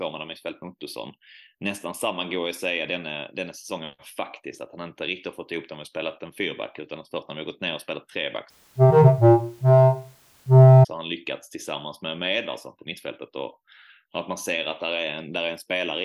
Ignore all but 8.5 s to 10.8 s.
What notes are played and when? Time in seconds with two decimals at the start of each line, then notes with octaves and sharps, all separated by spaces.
8.79 C3
8.91 D#3
9.03 C3
9.21 A#2
9.64 C3
10.49 C3